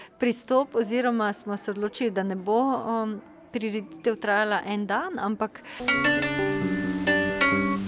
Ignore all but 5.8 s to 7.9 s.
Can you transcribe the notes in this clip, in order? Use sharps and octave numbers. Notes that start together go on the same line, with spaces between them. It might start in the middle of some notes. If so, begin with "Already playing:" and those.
Already playing: B3
C#4
C#3
D4
C#3
D4
G3
F#2
F#2
G3 D4
G2
C#4
G2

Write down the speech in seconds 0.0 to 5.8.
pristop, oziroma smo se odločili, da ne bo. Um, prireditev trajala en dan, ampak